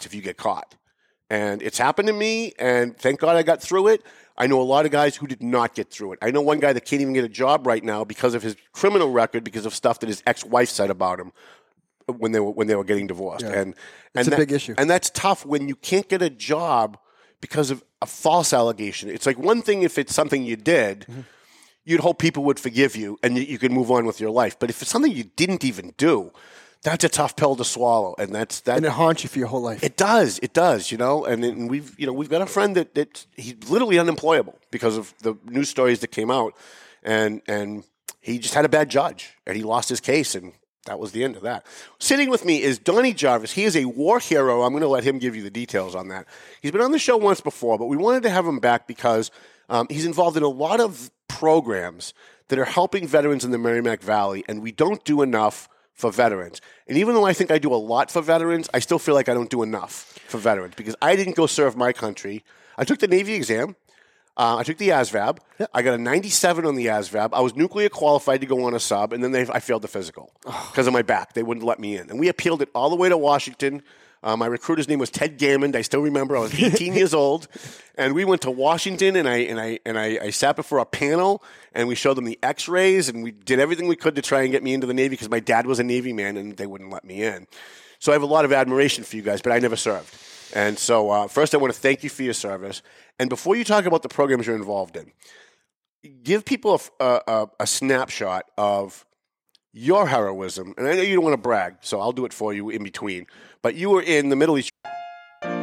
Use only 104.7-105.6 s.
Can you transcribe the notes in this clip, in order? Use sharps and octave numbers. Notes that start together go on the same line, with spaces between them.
F5 G#5
F3 A#3 D4 D5 F5